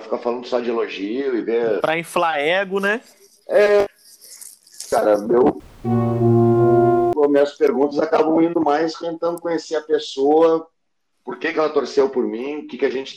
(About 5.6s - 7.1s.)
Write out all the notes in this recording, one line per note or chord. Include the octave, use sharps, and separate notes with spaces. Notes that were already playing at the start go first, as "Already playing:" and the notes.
A#2 F#4
A#2 F4
B2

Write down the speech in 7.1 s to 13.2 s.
minhas perguntas acabam indo mais tentando conhecer a pessoa, por que, que ela torceu por mim, o que, que a gente